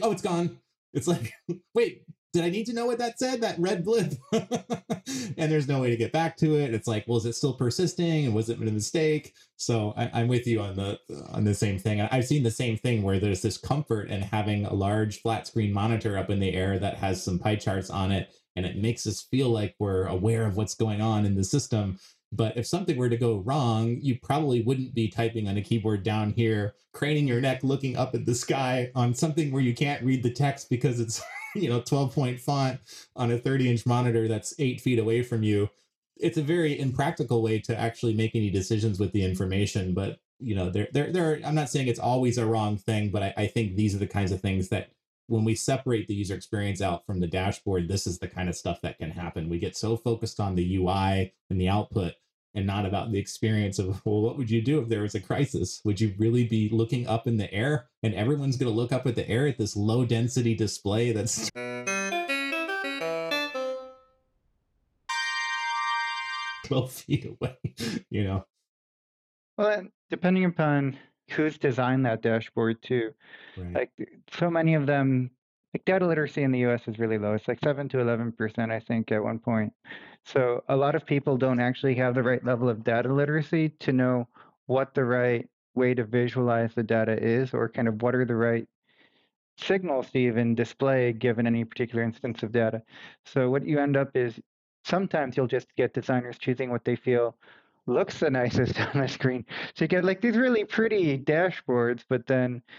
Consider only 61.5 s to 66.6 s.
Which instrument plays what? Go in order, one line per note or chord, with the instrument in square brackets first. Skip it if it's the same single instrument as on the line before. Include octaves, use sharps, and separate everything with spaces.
[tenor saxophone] B2
G3
F4
C#4
E4
G4
C#4
E3
D4
C4
[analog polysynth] A#5 C6 D6 G6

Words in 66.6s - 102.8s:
12 feet away you know? Well depending upon who's designed that dashboard too. Right. like so many of them like data literacy in the us is really low. It's like 7 to 11% i think at one point. So a lot of people don't actually have the right level of data literacy to know what the right way to visualize the data is, or kind of what are the right signals to even display given any particular instance of data. So what you end up is sometimes you'll just get designers choosing what they feel looks the nicest on the screen. So you get like these really pretty dashboards, but then